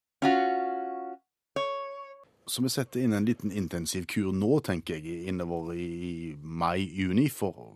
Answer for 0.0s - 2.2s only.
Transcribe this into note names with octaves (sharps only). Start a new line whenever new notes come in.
C#4 F4 F#4
C#5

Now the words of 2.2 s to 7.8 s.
så vi setter inn en liten intensiv kur nå, tenker jeg, innover i mai-juni, for